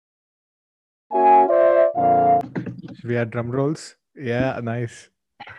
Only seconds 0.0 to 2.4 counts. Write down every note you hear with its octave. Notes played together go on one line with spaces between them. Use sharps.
A#3 C#4 F#4 E5 G#5
F4 C5 D5 E5
F2 A#2 D3 F5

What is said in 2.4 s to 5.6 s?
we had drum rolls yeah nice